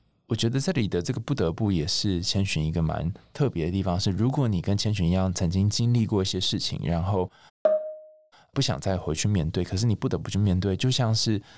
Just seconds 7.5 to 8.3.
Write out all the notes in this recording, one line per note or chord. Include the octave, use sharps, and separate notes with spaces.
D#5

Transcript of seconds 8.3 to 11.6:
不想再回去面对，可是你不得不去面对，就像是